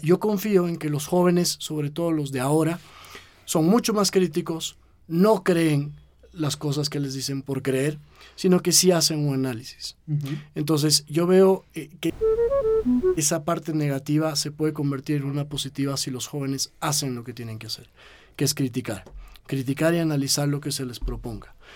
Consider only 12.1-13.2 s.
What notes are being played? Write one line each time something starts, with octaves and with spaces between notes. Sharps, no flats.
A4
A#4
C#5
A4
B3
F#4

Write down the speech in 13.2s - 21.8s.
esa parte negativa se puede convertir en una positiva si los jóvenes hacen lo que tienen que hacer, que es criticar. Criticar y analizar lo que se les proponga.